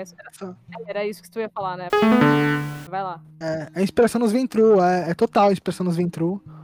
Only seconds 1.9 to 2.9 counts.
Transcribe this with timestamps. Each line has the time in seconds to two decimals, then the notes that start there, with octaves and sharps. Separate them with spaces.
1.93 G#4
2.02 A3
2.12 B3
2.21 D3